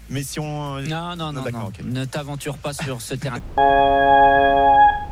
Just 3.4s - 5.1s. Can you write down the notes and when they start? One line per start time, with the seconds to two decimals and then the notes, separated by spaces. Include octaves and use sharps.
3.58 C#3 G#5